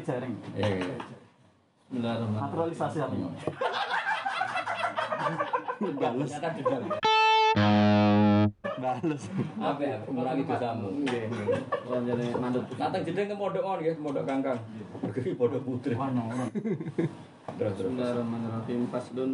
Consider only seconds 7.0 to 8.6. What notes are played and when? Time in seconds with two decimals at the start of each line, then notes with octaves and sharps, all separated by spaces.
7.05 A4
7.56 G#2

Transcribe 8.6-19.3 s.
Bales. Apa ya? Mengurangi dosamu. Nggih, nggih. Kula jane mandut. Natang jedeng ke pondok on ya, pondok kangkang. Pergi pondok putri. Terus terus. Bismillahirrahmanirrahim. Faslun